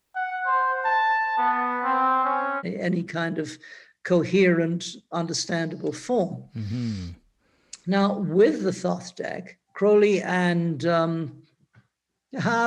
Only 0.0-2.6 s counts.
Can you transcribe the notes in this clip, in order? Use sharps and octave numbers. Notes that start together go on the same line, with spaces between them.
F#5
C5
A5
B3
C4
C#4